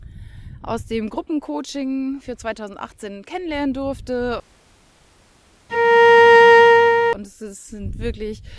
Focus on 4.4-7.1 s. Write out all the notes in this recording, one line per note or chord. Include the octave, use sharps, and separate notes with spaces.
A#4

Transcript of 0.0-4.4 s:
aus dem Gruppencoaching für 2018 kennenlernen durfte.